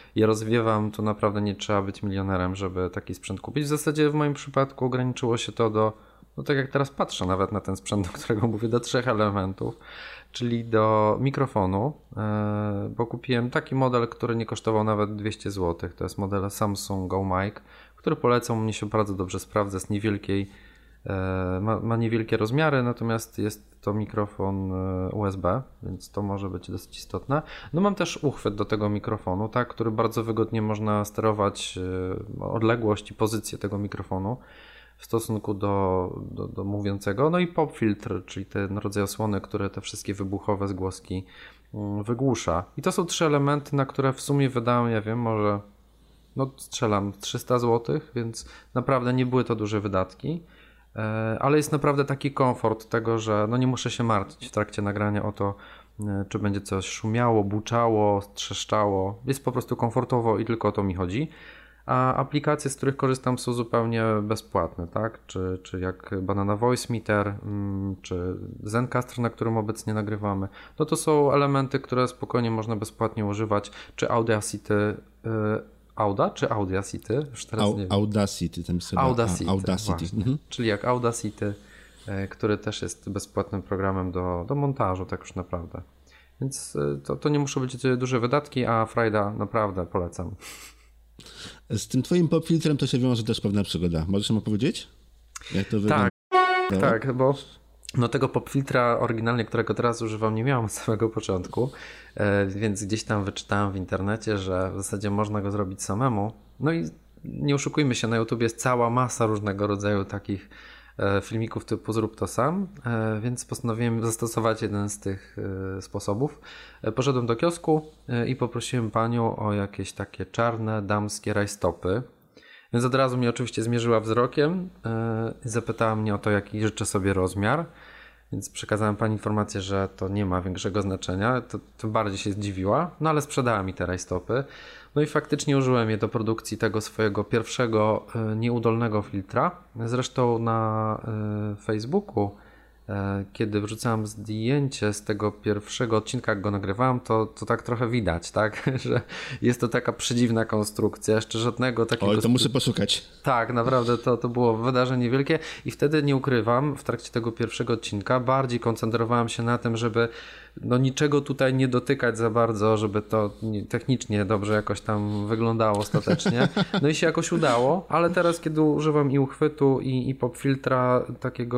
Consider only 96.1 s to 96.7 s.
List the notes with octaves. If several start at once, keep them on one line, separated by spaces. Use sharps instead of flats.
F#4